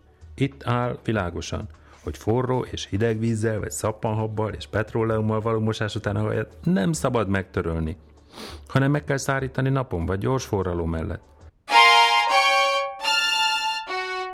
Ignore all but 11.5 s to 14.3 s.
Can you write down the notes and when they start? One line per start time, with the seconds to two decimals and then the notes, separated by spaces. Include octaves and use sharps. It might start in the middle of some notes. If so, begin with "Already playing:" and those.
11.69 A#4 F5 G#5 A#5 C6
12.29 C#5 G5 C#6
13.01 A5 F6
13.88 F#4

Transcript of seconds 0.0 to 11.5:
Itt áll világosan, hogy forró és hideg vízzel, vagy szappanhabbal és petróleummal való mosás után a hajat nem szabad megtörölni, hanem meg kell szárítani napon vagy gyors forraló mellett.